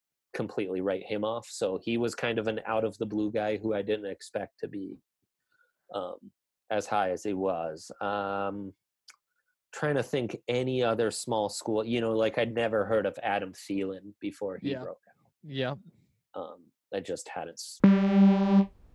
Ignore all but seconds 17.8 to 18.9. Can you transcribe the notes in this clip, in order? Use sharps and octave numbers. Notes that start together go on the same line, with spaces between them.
G3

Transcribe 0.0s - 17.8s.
completely write him off. So he was kind of an out of the blue guy who I didn't expect to be um, as high as he was. Um, trying to think any other small school, you know, like I'd never heard of Adam Thielen before he yeah. broke out. Yeah. Um, I just hadn't